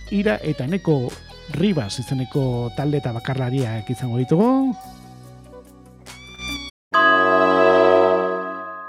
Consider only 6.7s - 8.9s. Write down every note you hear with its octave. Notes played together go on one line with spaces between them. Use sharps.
F#2 E4 E5 C6 D#6 G#6